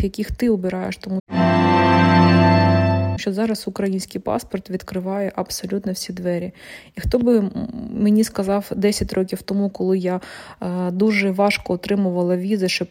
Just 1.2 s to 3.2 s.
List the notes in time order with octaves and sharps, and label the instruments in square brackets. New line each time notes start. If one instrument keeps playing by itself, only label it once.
[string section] G2 F3 C4 E4 A5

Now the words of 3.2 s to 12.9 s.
що зараз український паспорт відкриває абсолютно всі двері. І хто би би мені сказав 10 років тому, коли я е, дуже важко отримувала візи, щоб